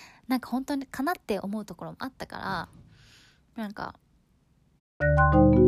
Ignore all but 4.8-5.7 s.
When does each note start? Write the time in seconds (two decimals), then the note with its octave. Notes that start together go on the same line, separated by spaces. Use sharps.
5.00 D2 D3 D5 F#6 A#6
5.17 G5 C6 F#6
5.32 A#2 G3 D#4 C5 G5
5.53 B3 F#4